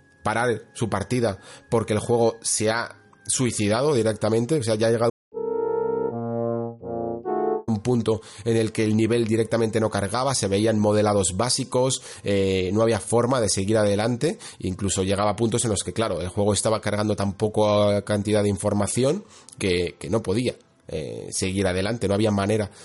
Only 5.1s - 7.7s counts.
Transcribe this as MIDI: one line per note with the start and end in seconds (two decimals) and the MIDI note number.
5.35 6.09 36
5.35 6.09 69
5.35 6.09 70
6.11 6.71 46
6.81 7.15 41
6.81 7.15 46
7.26 7.55 51
7.26 7.55 57
7.26 7.55 65
7.26 7.55 66
7.26 7.55 68
7.26 7.55 69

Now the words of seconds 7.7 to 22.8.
un punto en el que el nivel directamente no cargaba, se veían modelados básicos, eh, no había forma de seguir adelante, incluso llegaba a puntos en los que, claro, el juego estaba cargando tan poca cantidad de información que, que no podía. Eh, seguir adelante, no había manera